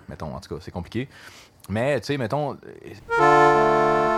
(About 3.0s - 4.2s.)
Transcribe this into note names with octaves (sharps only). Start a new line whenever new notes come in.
A#4
D3 F4 A4
A3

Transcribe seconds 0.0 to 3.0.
Mettons, en tout cas, c'est compliqué. Mais, tu sais, mettons,